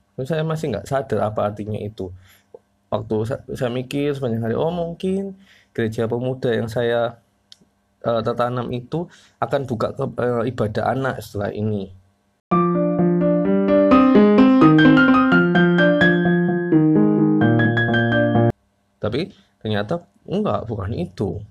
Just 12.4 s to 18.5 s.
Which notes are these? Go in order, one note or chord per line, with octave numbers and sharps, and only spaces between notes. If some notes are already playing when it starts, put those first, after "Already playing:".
F3 D6
D4
F3
D4
G3
D4
C4 D#6
G#3
C4
D#3 D#6
G6
C4
F6
C4
D#6
F3 F6
F3 G6
D4 G6
F3 G#6
F3
F3
D#3
G#3
D#3
A#2 G6
G#6
A#2
G#6
A#2
G6
D4 G6
A#2